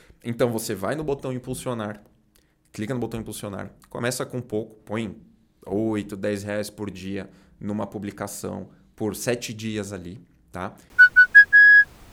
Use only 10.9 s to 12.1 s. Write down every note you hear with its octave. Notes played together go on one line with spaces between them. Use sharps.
F#6
F#6
G#6
G#6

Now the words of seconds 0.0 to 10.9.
Então, você vai no botão impulsionar, clica no botão impulsionar, começa com pouco, põe 8, 10 reais por dia numa publicação por 7 dias ali, tá?